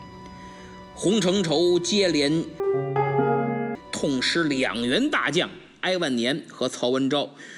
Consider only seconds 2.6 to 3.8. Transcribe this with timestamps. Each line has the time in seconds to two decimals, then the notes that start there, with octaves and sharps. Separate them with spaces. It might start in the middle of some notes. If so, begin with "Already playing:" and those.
Already playing: G4
2.73 C#3
2.96 C#3 G#4
3.18 A#3
3.40 G#3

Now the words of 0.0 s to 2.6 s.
洪承畴接连